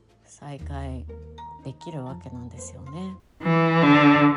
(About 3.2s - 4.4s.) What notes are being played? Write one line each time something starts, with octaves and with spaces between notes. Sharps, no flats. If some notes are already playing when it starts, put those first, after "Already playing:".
E3
D3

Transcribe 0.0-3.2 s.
再会できるわけなんですよね。